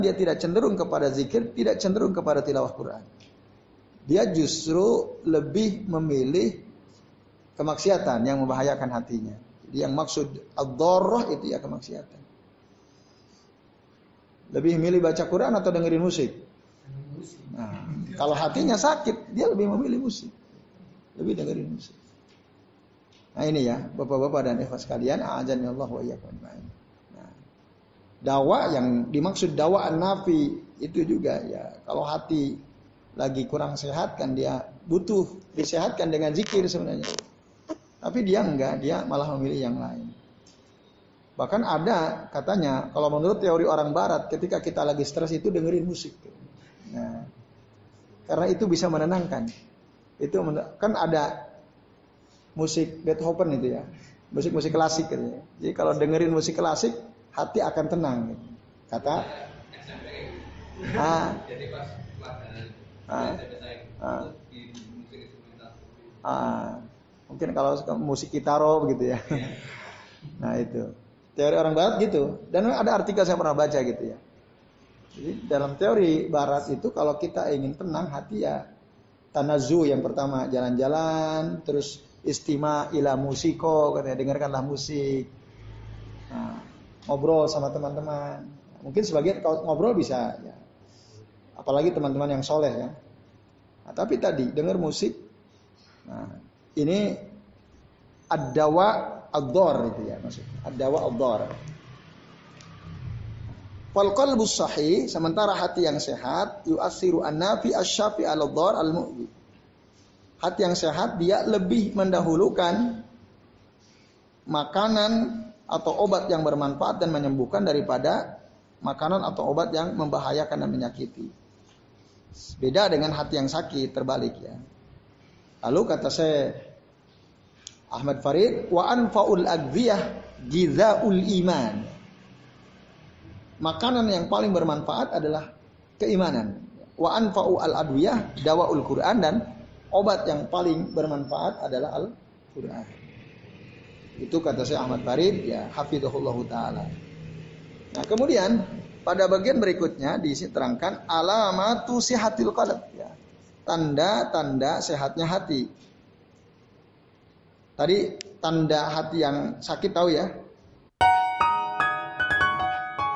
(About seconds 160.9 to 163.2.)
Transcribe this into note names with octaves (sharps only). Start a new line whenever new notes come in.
F#5 A#5
A#5 D#6
D#6 G#6
F#6
G#6
C#6 F#6
F#5
G#5 C#6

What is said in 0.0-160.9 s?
dia tidak cenderung kepada zikir, tidak cenderung kepada tilawah Quran. Dia justru lebih memilih kemaksiatan yang membahayakan hatinya. Yang maksud ad itu ya kemaksiatan. Lebih milih baca Quran atau dengerin musik? Nah, kalau hatinya sakit, dia lebih memilih musik. Lebih dengerin musik. Nah ini ya, bapak-bapak dan ikhwas sekalian, ajan Allah wa Nah, dawa yang dimaksud dawa nafi itu juga ya, kalau hati lagi kurang sehat kan dia butuh disehatkan dengan zikir sebenarnya. Tapi dia enggak, dia malah memilih yang lain. Bahkan ada katanya, kalau menurut teori orang barat, ketika kita lagi stres itu dengerin musik. Nah, karena itu bisa menenangkan. Itu kan ada musik Beethoven itu ya, musik-musik klasik gitu ya. Jadi kalau dengerin musik klasik, hati akan tenang. Gitu. Kata. Ah. Ah. Ah. Ah. Mungkin kalau musik kitaro begitu ya. Nah itu. Teori orang barat gitu. Dan ada artikel saya pernah baca gitu ya. Jadi dalam teori barat itu kalau kita ingin tenang hati ya tanazu yang pertama jalan-jalan, terus istima ila musiko, katanya dengarkanlah musik. Nah, ngobrol sama teman-teman. Mungkin sebagian kalau ngobrol bisa ya. Apalagi teman-teman yang soleh ya. Nah, tapi tadi dengar musik. Nah, ini ad-dawa ad-dor itu ya maksudnya. Ad-dawa ad-dor. Fal qalbu sahih sementara hati yang sehat yu'asiru an-nafi asyafi al-dhar al-mu'bi. Hati yang sehat dia lebih mendahulukan makanan atau obat yang bermanfaat dan menyembuhkan daripada makanan atau obat yang membahayakan dan menyakiti. Beda dengan hati yang sakit terbalik ya. Lalu kata saya Ahmad Farid wa anfaul agziyah gizaul iman makanan yang paling bermanfaat adalah keimanan. Wa anfa'u al adwiyah dawaul Quran dan obat yang paling bermanfaat adalah Al Quran. Itu kata saya Ahmad Farid ya hafizahullah taala. Nah, kemudian pada bagian berikutnya diterangkan alamatu sihatil qalb ya. Tanda-tanda sehatnya hati. Tadi tanda hati yang sakit tahu ya,